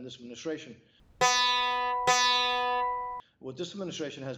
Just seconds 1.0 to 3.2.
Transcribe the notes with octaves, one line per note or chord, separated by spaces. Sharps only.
B3
B3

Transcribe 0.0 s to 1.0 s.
and this administration.